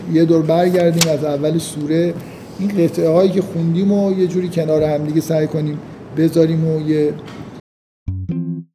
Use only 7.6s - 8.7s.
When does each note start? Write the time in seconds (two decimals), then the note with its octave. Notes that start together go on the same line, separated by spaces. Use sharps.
8.08 F#2
8.29 E3 F3 A3 C4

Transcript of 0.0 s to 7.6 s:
یه دور برگردیم از اول سوره. این قطعه هایی که خوندیم و یه جوری کنار همدیگه سعی کنیم بذاریم و یه